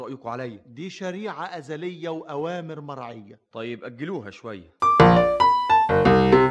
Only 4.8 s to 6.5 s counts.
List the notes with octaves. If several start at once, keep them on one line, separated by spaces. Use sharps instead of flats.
D6
A#1
D5
B5
A5
F#1
C2
C3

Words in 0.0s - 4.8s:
رأيكم عليا؟ دي شريعة أزلية وأوامر مرعية. طيب أجلوها شوية.